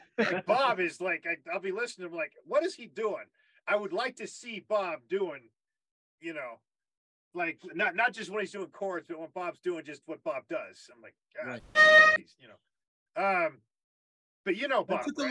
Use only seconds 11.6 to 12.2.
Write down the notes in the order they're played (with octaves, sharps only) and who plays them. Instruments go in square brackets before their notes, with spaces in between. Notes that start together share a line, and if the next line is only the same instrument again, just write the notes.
[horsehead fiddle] D#5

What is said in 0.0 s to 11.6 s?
like Bob is like, I, I'll be listening. I'm like, what is he doing? I would like to see Bob doing, you know, like not not just when he's doing chords, but when Bob's doing just what Bob does. I'm like, God, Right.